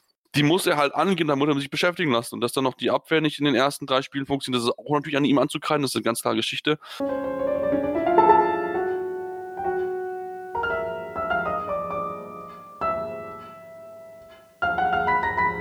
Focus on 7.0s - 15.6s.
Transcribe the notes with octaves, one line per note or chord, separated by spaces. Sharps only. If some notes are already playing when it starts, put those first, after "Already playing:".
Already playing: C#4 C#5
C5
C5
C#5
D5
C#5
D5
C#4 C#5
D4 D5
E4 E5
F4 F5
A4 A5
A4 A5
F#4 F#5
G5
F#4 F#5
A#4 A#5
F6
E5 E6
E5 E6
F5 F6
D#5 D#6
D5 D6
D5 D6
E5 E6
F5 F6
F#5 F#6
F5 F6
B5 B6
A#5 A#6
B5 B6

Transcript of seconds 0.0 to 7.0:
die muss er halt angehen, da muss er sich beschäftigen lassen. Und dass dann noch die Abwehr nicht in den ersten drei Spielen funktioniert, das ist auch natürlich an ihm anzukreiden, das ist eine ganz klare Geschichte.